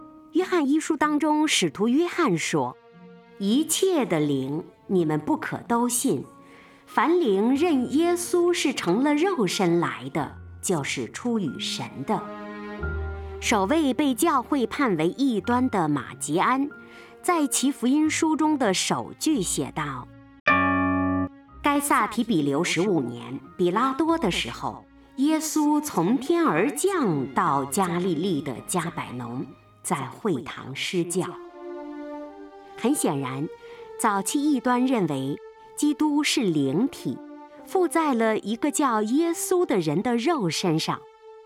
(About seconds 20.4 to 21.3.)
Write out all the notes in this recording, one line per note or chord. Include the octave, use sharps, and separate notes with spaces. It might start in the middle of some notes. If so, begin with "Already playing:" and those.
F#2 C#4 D5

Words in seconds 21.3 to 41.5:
该萨提比留十五年，比拉多的时候，耶稣从天而降到加利利的加百农，在会堂施教。很显然，早期异端认为基督是灵体，附在了一个叫耶稣的人的肉身上。